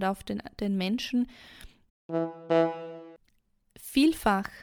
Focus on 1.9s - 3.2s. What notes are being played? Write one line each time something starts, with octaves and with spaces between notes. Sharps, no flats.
E3
E3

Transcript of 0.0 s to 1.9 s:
auf den, den Menschen